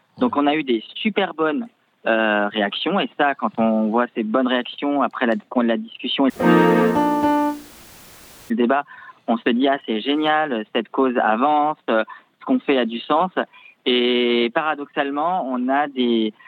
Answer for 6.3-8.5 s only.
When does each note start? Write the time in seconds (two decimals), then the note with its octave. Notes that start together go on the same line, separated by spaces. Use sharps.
6.40 F3 A#3 C4 D#4 A4
6.95 D4
7.23 D4